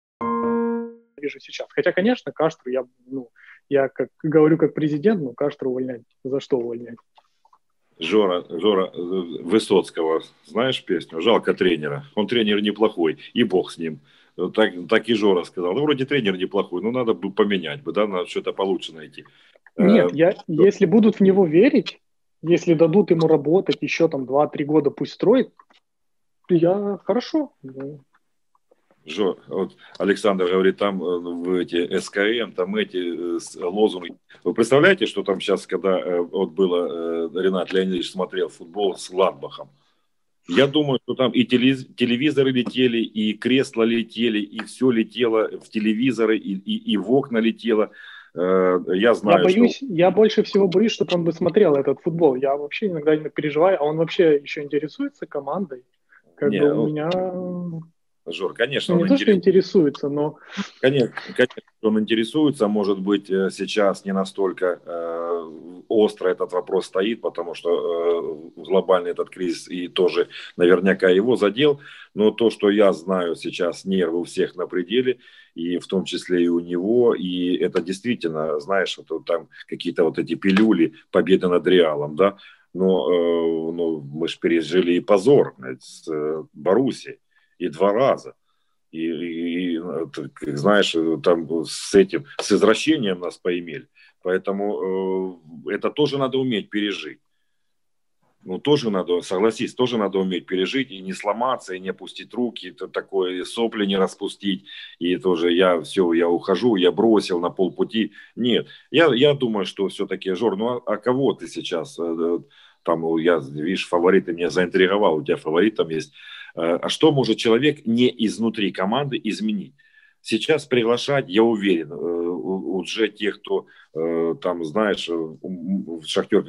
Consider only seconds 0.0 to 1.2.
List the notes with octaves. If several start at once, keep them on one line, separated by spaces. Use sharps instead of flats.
A#3 C6
A#3